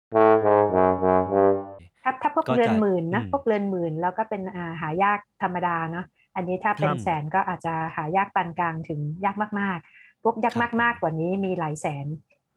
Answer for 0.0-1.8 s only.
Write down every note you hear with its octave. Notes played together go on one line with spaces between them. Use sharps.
A2
G#2
F#2
F#2
G2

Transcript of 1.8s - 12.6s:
ถ้าถ้าพวกก็จะเรือนหมื่นนะอืมพวกเรือนหมื่นแล้วก็เป็นอ่าหายากธรรมดาเนาะอันนี้ถ้าเป็นครับแสนก็อาจจะหายากปานกลางถึงยากมากๆ พวกยากครับมากๆกว่านี้มีหลายแสน